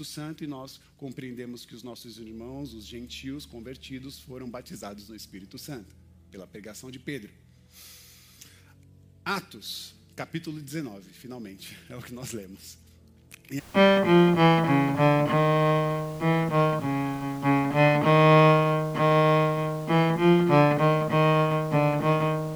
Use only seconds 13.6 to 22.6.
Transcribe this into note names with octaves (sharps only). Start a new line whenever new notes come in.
G3
F3
E3
C#3
D3
D#3
E3
D#3
C#3
C#3
D3
D#3
D#3
E3
F3
D3
D#3
D#3
D3
D#3